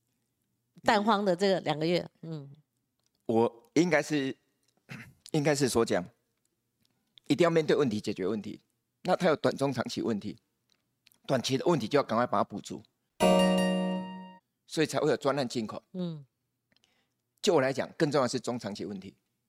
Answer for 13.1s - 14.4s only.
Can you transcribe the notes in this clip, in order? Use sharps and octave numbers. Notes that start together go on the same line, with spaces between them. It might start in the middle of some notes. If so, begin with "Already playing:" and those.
F#3 A#3 D#4 B5
A#5
A#5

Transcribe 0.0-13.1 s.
蛋荒的这个两个月，嗯，我应该是应该是说讲，一定要面对问题，解决问题。那它有短中长期问题，短期的问题就要赶快把它补足，